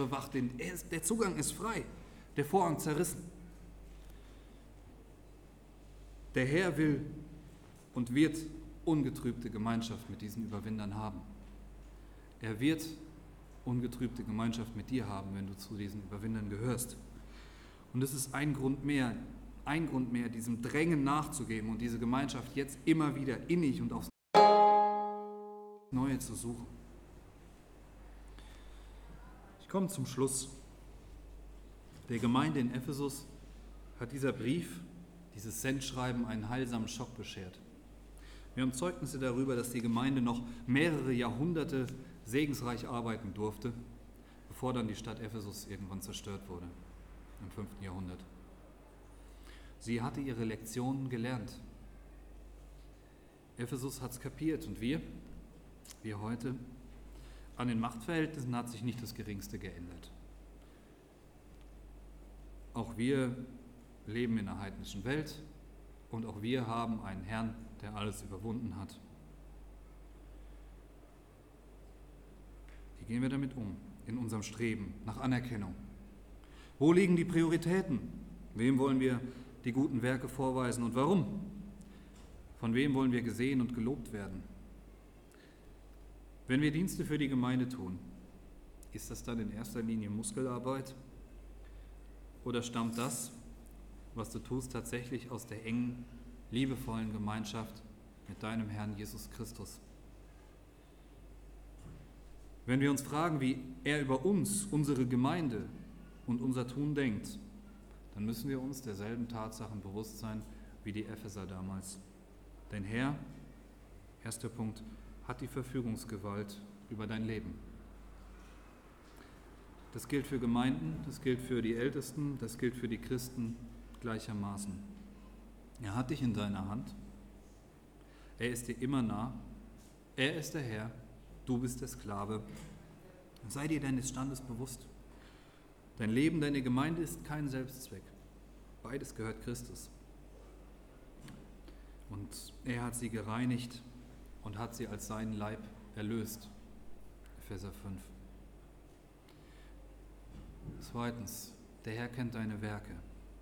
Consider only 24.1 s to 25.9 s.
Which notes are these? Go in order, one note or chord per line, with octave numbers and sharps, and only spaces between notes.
G#3 G#4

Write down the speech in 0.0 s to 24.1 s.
bewacht ihn. Ist, der Zugang ist frei, der Vorhang zerrissen. Der Herr will und wird ungetrübte Gemeinschaft mit diesen Überwindern haben. Er wird ungetrübte Gemeinschaft mit dir haben, wenn du zu diesen Überwindern gehörst. Und es ist ein Grund mehr, ein Grund mehr, diesem Drängen nachzugeben und diese Gemeinschaft jetzt immer wieder innig und aufs